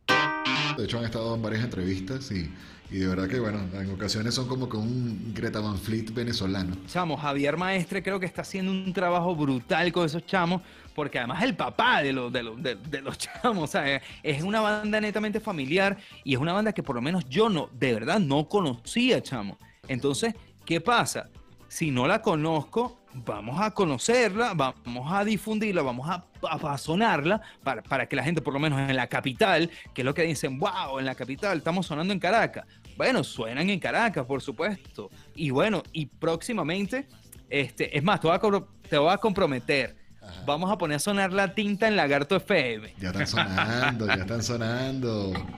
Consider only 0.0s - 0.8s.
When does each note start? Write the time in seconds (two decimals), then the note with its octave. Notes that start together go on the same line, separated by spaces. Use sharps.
0.09 D3 D#4 G4
0.46 C3
0.55 D3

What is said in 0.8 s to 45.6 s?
De hecho, han estado en varias entrevistas y, de verdad que, bueno, en ocasiones son como que un Greta Van venezolano. Chamo, Javier Maestre creo que está haciendo un trabajo brutal con esos chamos porque además es el papá de los, de los, de, los chamos, o sea, es una banda netamente familiar y es una banda que por lo menos yo no, de verdad, no conocía, chamo. Entonces, ¿qué pasa? Si no la conozco, vamos a conocerla, vamos a difundirla, vamos a, a sonarla para, para, que la gente, por lo menos en la capital, que es lo que dicen, wow, en la capital estamos sonando en Caracas. Bueno, suenan en Caracas, por supuesto. Y bueno, y próximamente, este, es más, te voy a, te voy a comprometer Vamos a poner a sonar la tinta en Lagarto FM. Ya están sonando, ya están sonando.